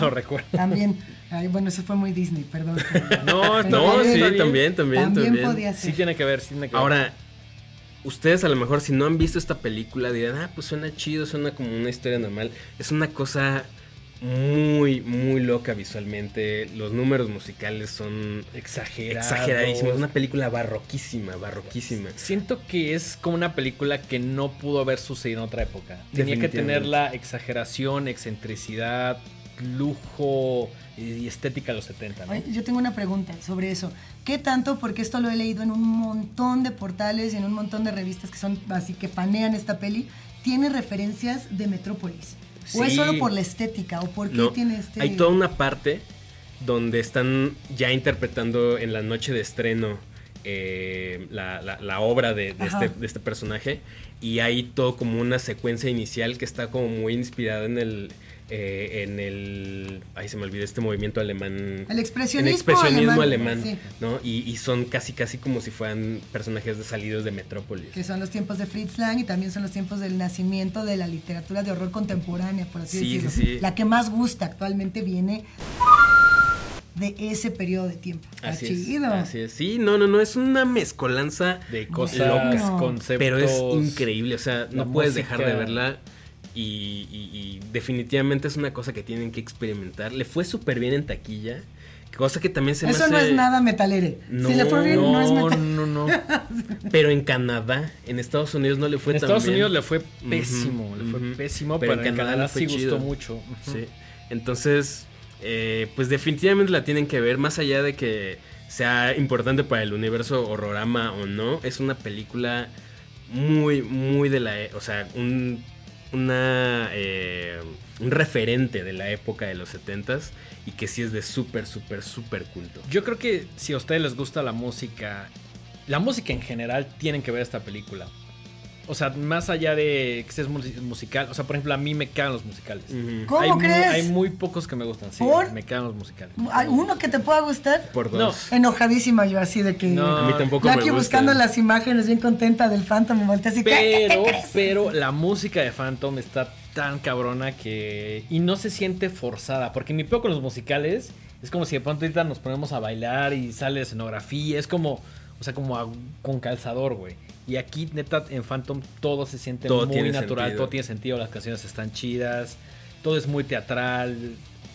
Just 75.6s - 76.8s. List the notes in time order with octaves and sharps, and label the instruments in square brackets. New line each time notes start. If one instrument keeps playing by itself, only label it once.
[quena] B5
D#6
D6
F6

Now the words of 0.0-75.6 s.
lo recuerdo. También. Ay, bueno, eso fue muy Disney, perdón. No, No, También, sí, también, también, También también. podía ser. Sí tiene que ver, sí tiene que ver. Ahora, ustedes a lo mejor si no han visto esta película dirán, ah, pues suena chido, suena como una historia normal. Es una cosa muy, muy loca visualmente. Los números musicales son exagerado. exageradísimos. Es una película barroquísima, barroquísima. Siento que es como una película que no pudo haber sucedido en otra época. Tenía que tener la exageración, excentricidad, lujo y estética de los 70, ¿no? Yo tengo una pregunta sobre eso. ¿Qué tanto? Porque esto lo he leído en un montón de portales y en un montón de revistas que son así que fanean esta peli. ¿Tiene referencias de Metrópolis? ¿O es solo por la estética? ¿O por qué No, tiene este.? Hay toda una parte donde están ya interpretando en la noche de estreno eh, la, la- la obra de, este, de este personaje y hay todo como una secuencia inicial que está como muy inspirada en el eh, en el ay se me olvidó este movimiento alemán El expresionismo el expresionismo alemán, alemán, sí. ¿no? Y, y son casi casi como si fueran personajes de salidos de Metrópolis Que son los tiempos de Fritz Lang y también son los tiempos del nacimiento de la literatura de horror contemporánea, por así Sí, decirlo. sí, sí. La que más gusta actualmente viene